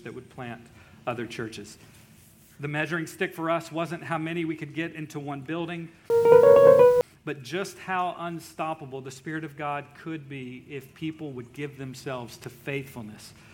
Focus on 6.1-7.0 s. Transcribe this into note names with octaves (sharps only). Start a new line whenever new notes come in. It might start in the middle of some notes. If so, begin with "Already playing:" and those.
Already playing: A#4
A#4
B4
C#5
C#5
C5
B4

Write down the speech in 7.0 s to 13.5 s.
but just how unstoppable the Spirit of God could be if people would give themselves to faithfulness